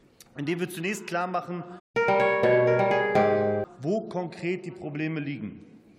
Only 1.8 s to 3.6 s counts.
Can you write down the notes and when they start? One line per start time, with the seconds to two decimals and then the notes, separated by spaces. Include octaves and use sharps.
1.96 A#4
2.08 G3
2.20 C#5
2.43 B2 C#5
2.67 A#4
2.79 G3
2.91 G#4
3.15 G#2 G4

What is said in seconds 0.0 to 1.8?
Indem wir zunächst klarmachen,